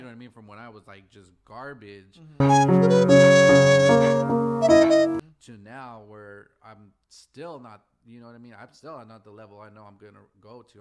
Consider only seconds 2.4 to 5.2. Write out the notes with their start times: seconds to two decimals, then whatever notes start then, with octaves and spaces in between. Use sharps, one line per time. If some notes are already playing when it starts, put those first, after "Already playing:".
Already playing: C#3
2.49 G#5
2.68 F#3
2.81 A#4
2.89 B4
3.08 C#3 C#5
3.49 C#3
3.89 A#3
4.29 A#3
4.62 E5
4.69 E4 D#5
4.89 D#5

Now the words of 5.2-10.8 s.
to now where I'm still not, you know what I mean? I'm still not the level I know I'm going to go to.